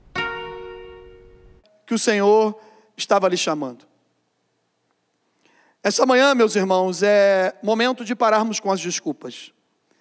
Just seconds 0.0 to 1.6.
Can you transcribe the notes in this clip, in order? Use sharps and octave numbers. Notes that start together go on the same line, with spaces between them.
F#4 A#4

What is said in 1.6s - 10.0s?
que o Senhor estava lhe chamando. Essa manhã, meus irmãos, é momento de pararmos com as desculpas.